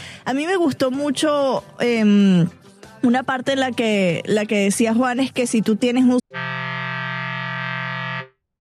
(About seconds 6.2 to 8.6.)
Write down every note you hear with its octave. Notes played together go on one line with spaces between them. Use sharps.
C3 F3